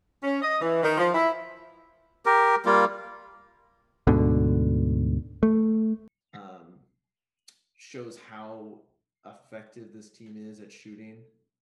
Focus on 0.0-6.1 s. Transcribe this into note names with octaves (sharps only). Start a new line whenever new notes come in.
C#4
D#5
E3
D#3
F3
E4
G4 A#4
G3 A#3 F4
D2 G#2 B2 D3
A3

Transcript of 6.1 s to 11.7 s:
um, shows how effective this team is at shooting,